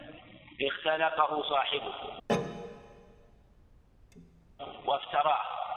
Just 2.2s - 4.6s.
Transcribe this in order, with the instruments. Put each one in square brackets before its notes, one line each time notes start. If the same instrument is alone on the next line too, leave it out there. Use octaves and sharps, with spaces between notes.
[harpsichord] C#2 F#2 D#3 D#5 C#6 D#6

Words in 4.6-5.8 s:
وافتراه